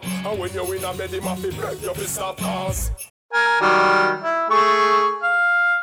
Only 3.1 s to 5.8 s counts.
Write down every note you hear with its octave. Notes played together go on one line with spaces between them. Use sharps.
A#4 G#5
D#3 F#3 G3
E4
A3 G#4 C#6
F5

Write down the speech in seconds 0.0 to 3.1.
And when you in a bed, him a fi beg you fi stop cause.